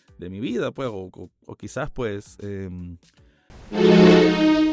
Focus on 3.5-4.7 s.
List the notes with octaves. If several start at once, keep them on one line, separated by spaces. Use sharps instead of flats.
F3 G#3 D#4 F#4 A4
D#4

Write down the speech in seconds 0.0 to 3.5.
mi vida, pues, o, quizás pues em,